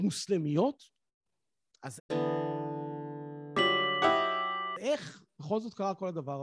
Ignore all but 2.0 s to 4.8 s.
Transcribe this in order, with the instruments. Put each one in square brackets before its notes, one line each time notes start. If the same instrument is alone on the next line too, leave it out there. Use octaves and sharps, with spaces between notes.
[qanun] D3 E3 B3
[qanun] F#3 F4 E5 [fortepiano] G3 [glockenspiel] D6 B6 F#7
[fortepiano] E4 G4 F#5 [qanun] D#5 E5 [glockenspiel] D6